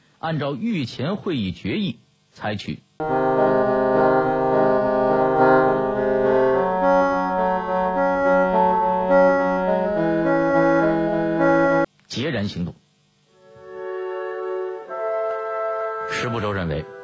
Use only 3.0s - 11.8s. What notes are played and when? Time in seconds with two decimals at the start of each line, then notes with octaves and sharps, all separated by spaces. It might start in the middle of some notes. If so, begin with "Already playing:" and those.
Already playing: D#3
3.08 C3
3.37 G#3
3.66 C3
3.95 D#3
4.24 C3
4.52 G#3
4.81 C3
5.09 D#3
5.38 C3
5.66 G#3
5.95 C3
6.24 A3
6.53 F#3
6.82 C#4
7.10 F#3
7.38 A3
7.67 F#3
7.96 C#4
8.24 F#3
8.52 A3
8.81 F#3
9.09 C#4
9.38 F#3
9.67 G#3
9.95 E3
10.24 C#4
10.53 E3
10.81 G#3
11.11 E3
11.39 C#4
11.68 E3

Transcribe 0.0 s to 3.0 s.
按照御前会议决议采取。